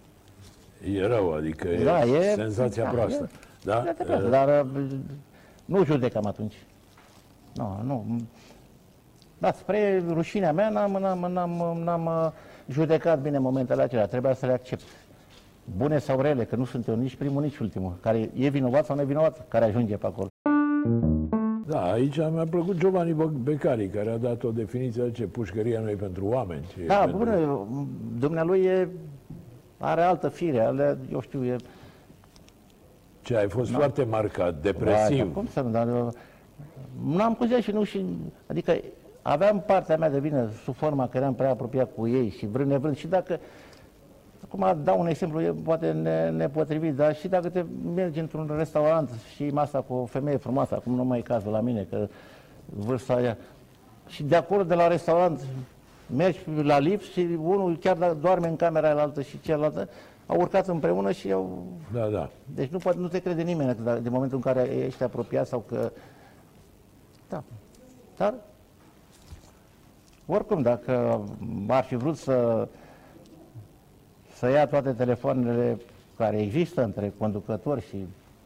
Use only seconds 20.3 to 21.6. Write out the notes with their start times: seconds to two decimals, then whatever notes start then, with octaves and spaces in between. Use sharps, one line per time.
20.46 D4
20.85 A#2
21.03 D#2
21.33 A3